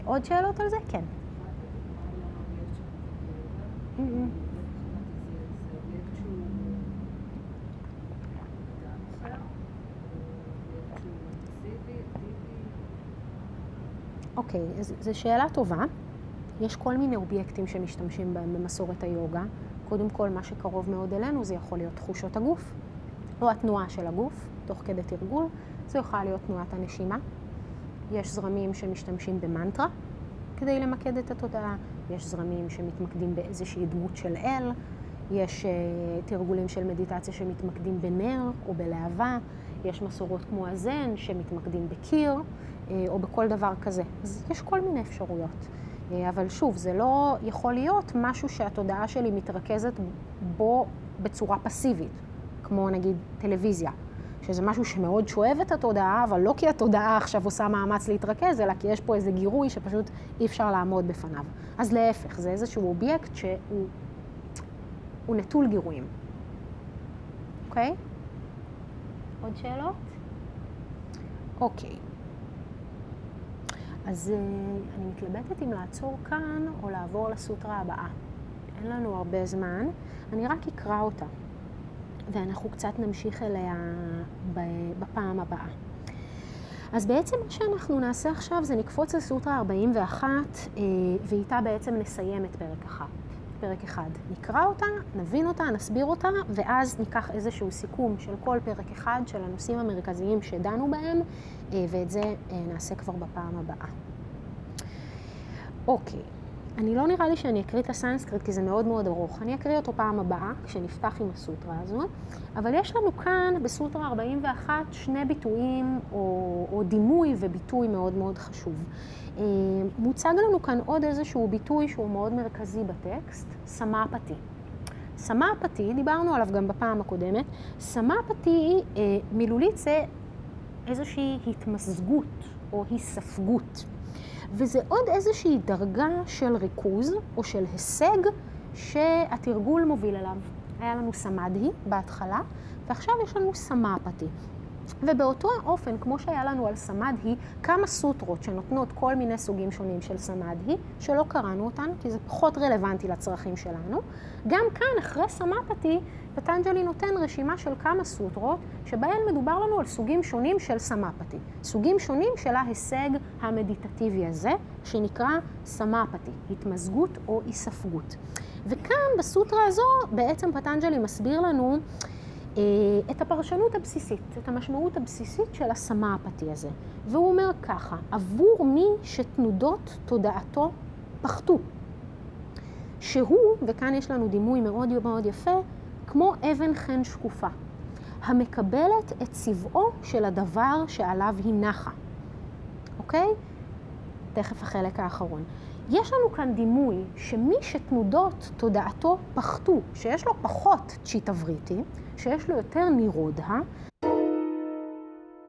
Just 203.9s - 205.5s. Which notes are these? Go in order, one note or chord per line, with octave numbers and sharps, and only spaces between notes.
D#4 F4 A4 B4 D#5 A#5